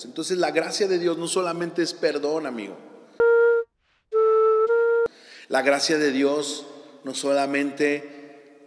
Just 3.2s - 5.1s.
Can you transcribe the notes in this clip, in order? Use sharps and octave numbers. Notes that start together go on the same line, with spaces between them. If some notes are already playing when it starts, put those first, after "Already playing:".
Already playing: A#4
A4
A#4